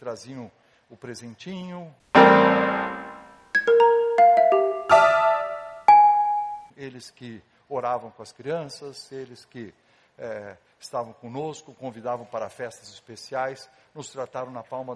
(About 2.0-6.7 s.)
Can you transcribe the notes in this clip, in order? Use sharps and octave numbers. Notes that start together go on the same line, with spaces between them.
A1 G3 C4 A#4
G#6
A#4
A#5
F5
E5
G4
D5 E5 A5 D6 D#6 F6
G#5